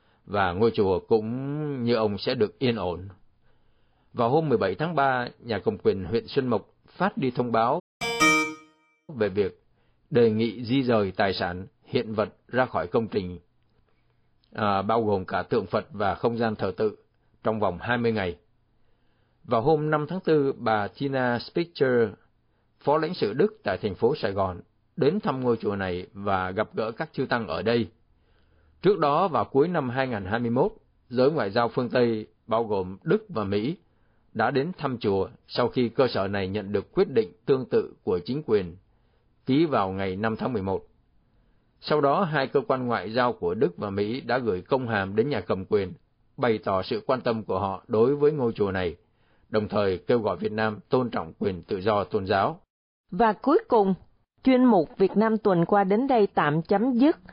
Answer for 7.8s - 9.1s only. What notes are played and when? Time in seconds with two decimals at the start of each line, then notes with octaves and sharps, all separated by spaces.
8.01 A#3
8.20 D#4 A#4 D#5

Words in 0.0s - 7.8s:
và ngôi chùa cũng như ông sẽ được yên ổn. Vào hôm 17 tháng 3, nhà cầm quyền huyện Xuân Mộc phát đi thông báo